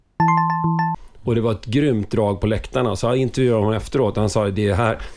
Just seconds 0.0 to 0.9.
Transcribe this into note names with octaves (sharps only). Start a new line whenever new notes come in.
E3 A5
C6
A5
A5
E3
A5